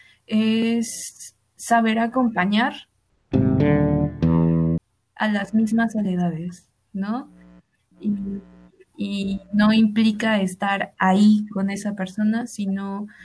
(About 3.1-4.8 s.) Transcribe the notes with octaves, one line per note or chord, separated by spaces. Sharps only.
D#1 G#1 C3
D#1 D3
E2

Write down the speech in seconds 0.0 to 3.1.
es saber acompañar